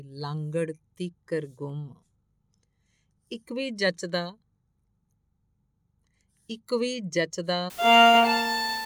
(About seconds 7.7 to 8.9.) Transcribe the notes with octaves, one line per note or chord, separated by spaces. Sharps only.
A#3 F5
A5